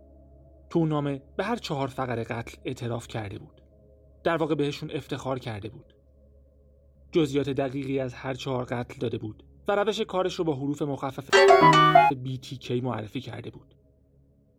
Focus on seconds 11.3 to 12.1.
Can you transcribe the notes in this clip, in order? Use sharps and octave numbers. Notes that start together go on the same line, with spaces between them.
G4 A#4 C#5 A5
F#4 C#5 E5 F5
D#3 B5
F#4 D6
F5 G#5